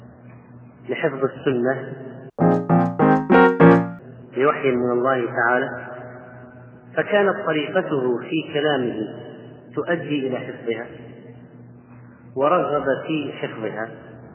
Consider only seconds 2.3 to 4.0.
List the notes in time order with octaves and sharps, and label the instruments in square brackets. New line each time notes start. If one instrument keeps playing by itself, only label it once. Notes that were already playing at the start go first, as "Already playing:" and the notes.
[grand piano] A#2 F3 C4 D#4 G#4
A#2 F3 C4
D#3 G#3 C4
F#3 C4 F#4 A#4
A#2 F3 A#3 C#4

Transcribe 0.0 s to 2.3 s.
لحفظ السنة